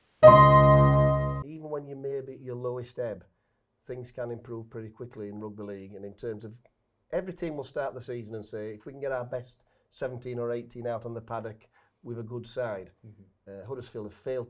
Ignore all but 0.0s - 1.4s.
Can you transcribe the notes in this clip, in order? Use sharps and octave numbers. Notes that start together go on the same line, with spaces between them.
C#2 D#5 C6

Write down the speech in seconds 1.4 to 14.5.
even when you may be at your lowest ebb, things can improve pretty quickly in rugby league. And in terms of every team will start the season and say, if we can get our best 17 or 18 out on the paddock with a good side. Mm-hmm. Uh, Huddersfield have failed